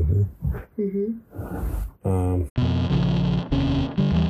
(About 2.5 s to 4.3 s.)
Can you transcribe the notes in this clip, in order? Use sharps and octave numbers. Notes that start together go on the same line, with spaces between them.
F2 B2
A#1 D#2 C#3 F3
F1 D#2 C3 C#4
D3 G3
D#2 E3 G3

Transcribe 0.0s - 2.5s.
Ne? Mhm. A